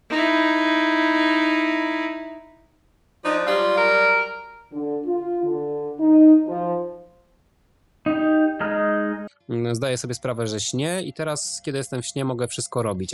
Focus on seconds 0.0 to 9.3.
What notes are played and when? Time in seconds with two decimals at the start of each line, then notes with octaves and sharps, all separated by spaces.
0.10 D#4 E4
3.25 F3 D4 D#4
3.47 F#3 G3 F4
3.77 A#4
4.72 D3
5.06 F4
5.43 D3
5.99 D#4
6.48 F3
8.06 D#4 G4
8.60 G#3 D#4 D#5 A#5 F6